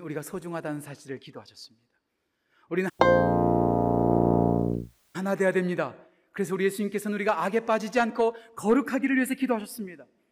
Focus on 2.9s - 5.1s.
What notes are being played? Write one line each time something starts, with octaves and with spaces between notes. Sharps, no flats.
A#1 F2 C5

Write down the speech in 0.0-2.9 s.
우리가 소중하다는 사실을 기도하셨습니다. 우리는